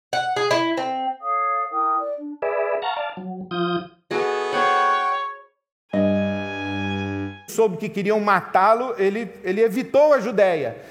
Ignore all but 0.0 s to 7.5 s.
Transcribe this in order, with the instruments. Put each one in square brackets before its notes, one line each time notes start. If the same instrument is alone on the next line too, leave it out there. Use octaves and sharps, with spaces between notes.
[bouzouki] F#5
G#4
E4
C4
[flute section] A4 C#5 F5 D#6
E4 A#4 G5 D#6
D5
D4
[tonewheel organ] G#4 B4 D5 E5
F5 F#5 A5 A#5 C#6
D5 F5 A5
F#3
F3 F4 D#6 G6
[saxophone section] E3 B3 A4 [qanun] F#4 G#4 D#5
[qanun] C5 B5 [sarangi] C#5 [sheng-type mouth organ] F#5 G5
[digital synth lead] G2 [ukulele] D#5 [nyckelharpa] G#5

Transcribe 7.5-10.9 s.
soube que queriam matá-lo, ele, ele evitou a Judéia.